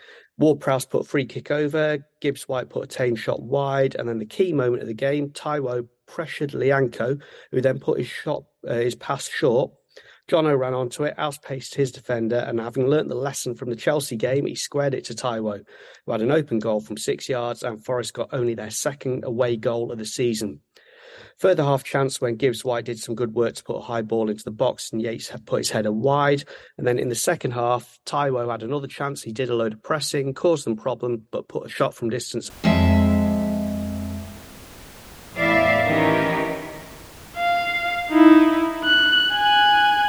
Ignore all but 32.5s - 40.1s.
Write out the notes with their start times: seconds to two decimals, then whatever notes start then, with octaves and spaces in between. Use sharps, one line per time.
32.64 F2 G#3 E5
35.36 E2 A2 E4 D5 E5 F5
35.85 D#3 E3 C#4 D#4 G4 A#4
37.37 F5
38.10 D#4 E4
38.85 F#6
39.32 G#5 F#6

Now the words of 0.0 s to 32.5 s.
Ward Prowse put a free kick over. Gibbs White put a tame shot wide. And then the key moment of the game, Taiwo pressured Lyanco, who then put his shot, uh, his pass short. Jono ran onto it, outpaced his defender, and having learnt the lesson from the Chelsea game, he squared it to Taiwo, who had an open goal from six yards, and Forest got only their second away goal of the season. Further half chance when Gibbs White did some good work to put a high ball into the box and Yates had put his header wide. And then in the second half, Taiwo had another chance. He did a load of pressing, caused them problem, but put a shot from distance